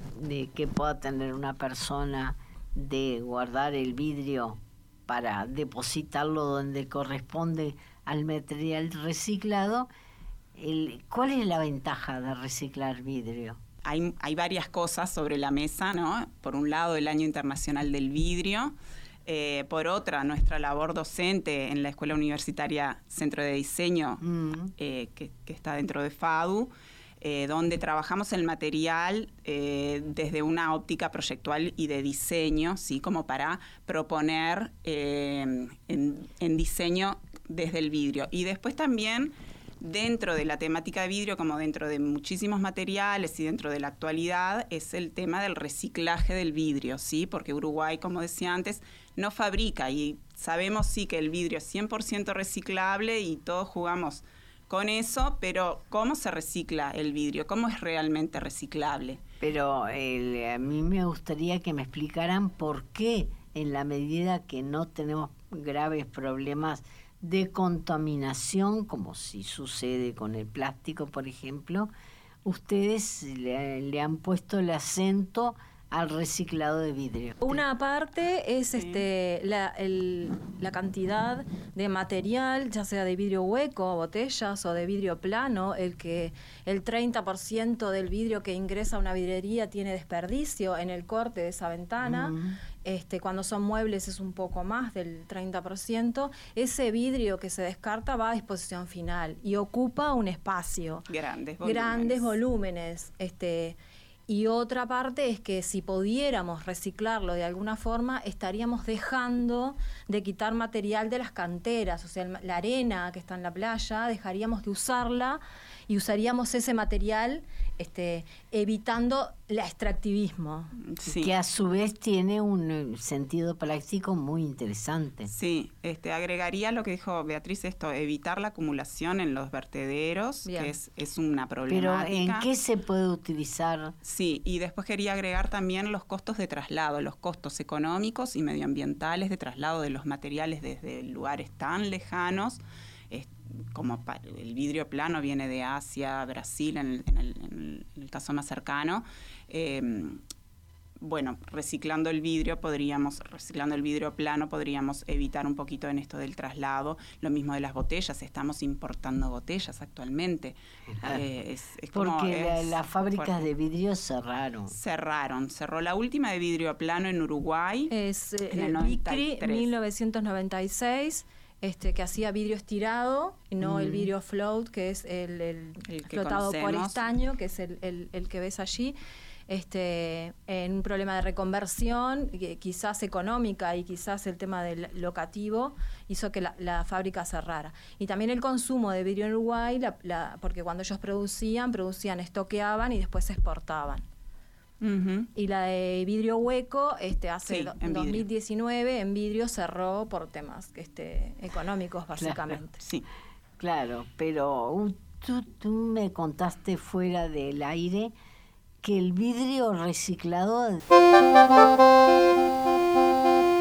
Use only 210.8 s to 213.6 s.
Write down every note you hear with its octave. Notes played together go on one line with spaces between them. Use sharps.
F4 C5
D5 G5
C4
D5 G5
C4 C5
A4 D5
C4 C5
F4
C4
F4
C4
F4